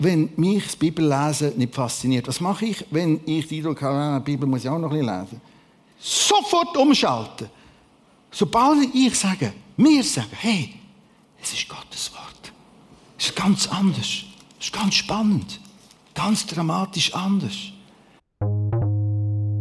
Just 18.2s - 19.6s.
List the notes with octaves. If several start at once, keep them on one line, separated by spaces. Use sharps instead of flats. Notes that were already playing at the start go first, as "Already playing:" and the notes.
G#2
A#2
G#2